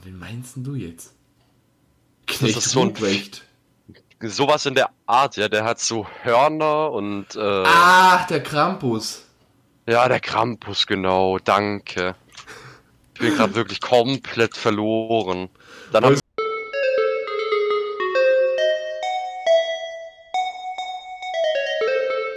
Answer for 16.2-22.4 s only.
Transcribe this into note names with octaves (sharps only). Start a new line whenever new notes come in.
A4
C#5
C5
A4
G#4
A4
G#4
G#4
F#4
C5
D#5
F#5
E5
F#5
F#5
F#5
E5
D#5
C#5
D#5
A4
C5
A4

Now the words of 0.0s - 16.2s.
Wen meinst denn du jetzt? Knecht ist so ein- Ruprecht. Sowas in der Art, ja, der hat so Hörner und, äh, Ach, der Krampus. ja, der Krampus, genau, danke. Ich bin gerade wirklich komplett verloren. Dann haben